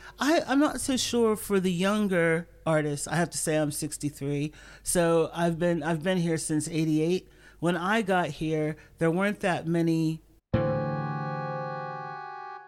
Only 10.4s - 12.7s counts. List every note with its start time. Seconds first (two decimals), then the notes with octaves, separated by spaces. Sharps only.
10.54 A2 D3 E3 F#4 G4 C5 G#5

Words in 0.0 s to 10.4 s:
I, I'm not so sure for the younger artists. I have to say I'm 63, so I've been I've been here since '88. When I got here, there weren't that many